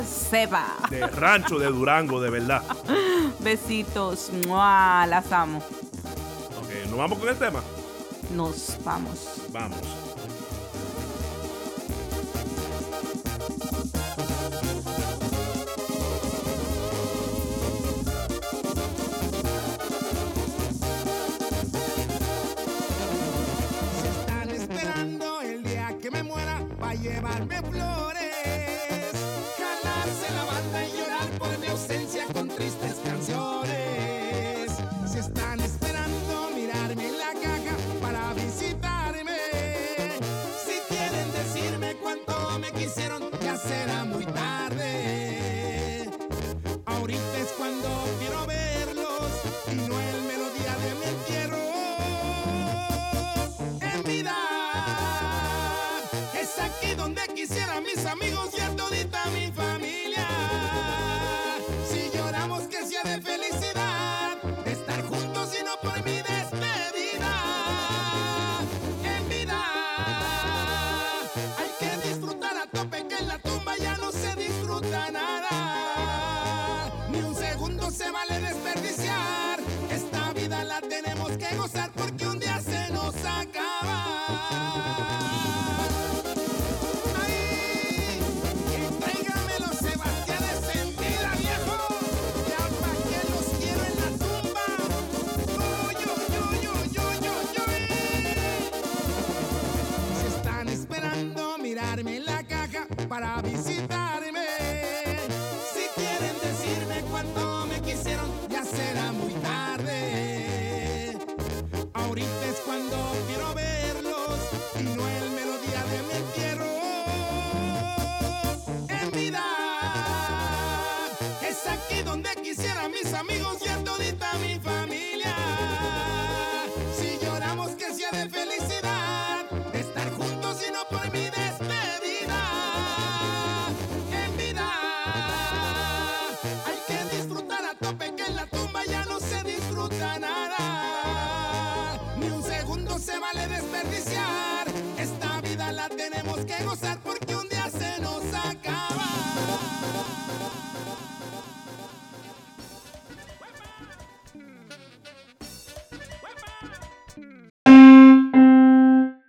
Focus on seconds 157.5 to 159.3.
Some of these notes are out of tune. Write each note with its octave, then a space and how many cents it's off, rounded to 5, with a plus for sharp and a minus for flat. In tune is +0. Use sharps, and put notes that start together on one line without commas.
C4 +20
C4 -5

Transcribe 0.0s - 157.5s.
ceba. De rancho de Durango, de verdad. Besitos. ¡Mua! Las amo. Ok, ¿nos vamos con el tema? Nos vamos. Vamos.